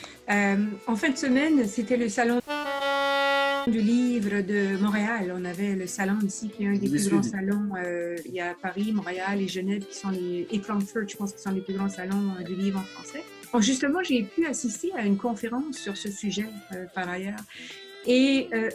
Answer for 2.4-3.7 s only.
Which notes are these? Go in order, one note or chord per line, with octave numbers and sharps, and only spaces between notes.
D4
C#4
C#4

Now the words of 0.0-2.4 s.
Euh, en fin de semaine, c'était le salon